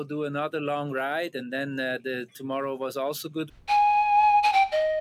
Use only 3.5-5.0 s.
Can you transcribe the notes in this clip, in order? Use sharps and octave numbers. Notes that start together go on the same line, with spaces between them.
G#5
G#5
G5
D#5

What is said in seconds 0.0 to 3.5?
do another long ride, and then uh, the tomorrow was also good